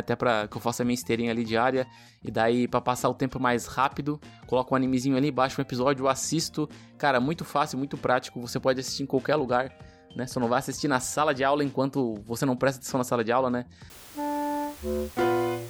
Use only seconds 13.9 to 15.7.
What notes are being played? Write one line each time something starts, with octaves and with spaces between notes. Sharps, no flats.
D4
D2
A#2 B3 F4 B4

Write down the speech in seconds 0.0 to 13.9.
Até para que eu faça a minha esteirinha ali diária. E daí, para passar o tempo mais rápido, coloco um animezinho ali, baixo um episódio, assisto. Cara, muito fácil, muito prático. Você pode assistir em qualquer lugar. né? Só não vai assistir na sala de aula enquanto você não presta atenção na sala de aula, né?